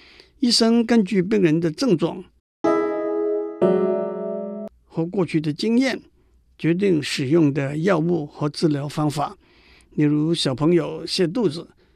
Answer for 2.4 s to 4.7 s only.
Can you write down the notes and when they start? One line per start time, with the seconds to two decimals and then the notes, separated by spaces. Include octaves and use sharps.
2.64 E4 G#4 D#5
3.62 F#3 G#3 D5 E5